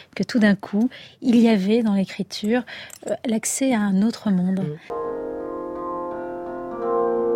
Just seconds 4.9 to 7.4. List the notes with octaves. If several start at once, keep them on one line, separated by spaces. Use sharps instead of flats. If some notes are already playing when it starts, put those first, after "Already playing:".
Already playing: F3 D#4 F4 G#4 A#4
C3
F3
F3
C3
C3
A#3
F3 C4
A#2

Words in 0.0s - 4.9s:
que tout d'un coup, il y avait dans l'écriture l'accès à un autre monde,